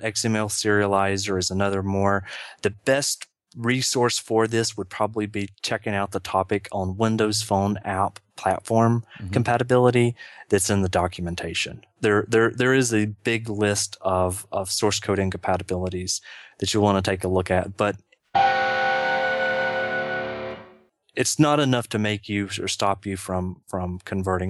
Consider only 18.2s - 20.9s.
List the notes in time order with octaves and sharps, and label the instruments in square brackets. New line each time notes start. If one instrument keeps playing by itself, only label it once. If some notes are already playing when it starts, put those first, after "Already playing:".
[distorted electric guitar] F#3 A3 [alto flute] C5 [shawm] F#5 [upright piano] G5